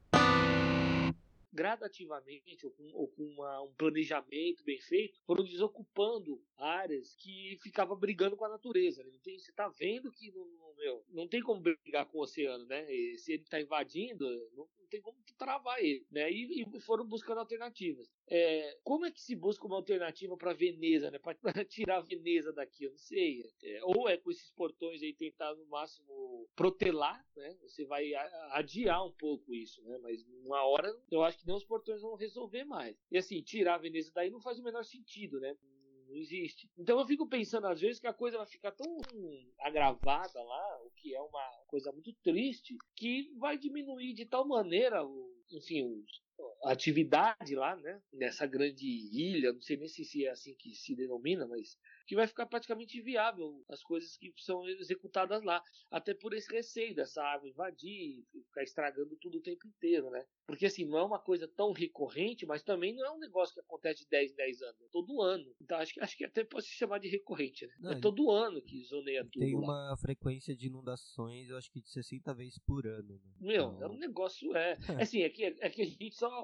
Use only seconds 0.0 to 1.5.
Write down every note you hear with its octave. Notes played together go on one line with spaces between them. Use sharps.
E3 B3 C4 D4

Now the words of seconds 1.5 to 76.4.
gradativamente ou com, ou com uma- um planejamento bem feito foram desocupando áreas que ficava brigando com a natureza né? não tem você tá vendo que não, meu, não tem como brigar com o oceano né E se ele está invadindo não, não tem como travar ele né e, e foram buscando alternativas é, como é que se busca uma alternativa para Veneza, né? Para tirar a Veneza daqui, eu não sei. É, ou é com esses portões aí tentar no máximo protelar, né? Você vai adiar um pouco isso, né? Mas uma hora eu acho que nem os portões vão resolver mais. E assim, tirar a Veneza daí não faz o menor sentido, né? Não existe. Então eu fico pensando às vezes que a coisa vai ficar tão agravada lá, o que é uma coisa muito triste, que vai diminuir de tal maneira, enfim, os, atividade lá, né? Nessa grande ilha, não sei nem se é assim que se denomina, mas que vai ficar praticamente inviável as coisas que são executadas lá. Até por esse receio dessa água invadir, ficar estragando tudo o tempo inteiro, né? Porque assim, não é uma coisa tão recorrente, mas também não é um negócio que acontece de 10 em 10 anos, é todo ano. Então acho que, acho que até pode se chamar de recorrente, né? Não, é todo ano que zoneia tudo. Tem lá. uma frequência de inundações, eu acho que de 60 vezes por ano. Né? Meu, Então, é um negócio, é. É Assim, é que, é que a gente só.